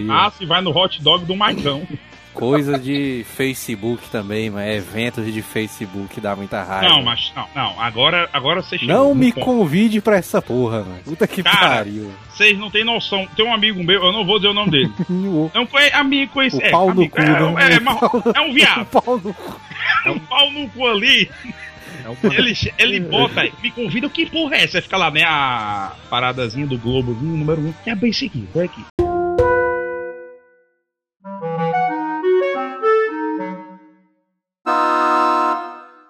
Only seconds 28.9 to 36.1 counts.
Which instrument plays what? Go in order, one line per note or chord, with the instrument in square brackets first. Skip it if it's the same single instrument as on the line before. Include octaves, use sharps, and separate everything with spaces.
[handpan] F4
B4
[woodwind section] G3
E3
E3
F#5
D#4
F#4
C#5
C4
A4
D#4
F#3
[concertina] B3 D#4 F4 E6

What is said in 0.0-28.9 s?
nasce, vai no hot dog do Maicão. Coisa de Facebook também, mas eventos de Facebook dá muita raiva. Não, mas não, não. Agora, agora você chegou Não me ponto. convide pra essa porra, mano. Puta que Cara, pariu. Vocês não têm noção. Tem um amigo meu, eu não vou dizer o nome dele. Não foi amigo conhece. O é, pau no amigo, cu, é, né? é, mas é um viado. É um pau no cu ali. É Ele, ele bota, me convida, que porra é essa? Fica lá, né, a paradazinha do Globo, número um. Que é bem aqui, foi aqui.